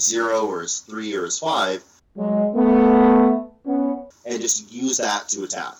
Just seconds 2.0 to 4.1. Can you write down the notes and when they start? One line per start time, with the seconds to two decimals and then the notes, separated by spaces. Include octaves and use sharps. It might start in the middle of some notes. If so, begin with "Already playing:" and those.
2.18 F#3 G#3
2.55 A3 B3
3.66 B3 C#4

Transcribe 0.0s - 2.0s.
zero or his three or his five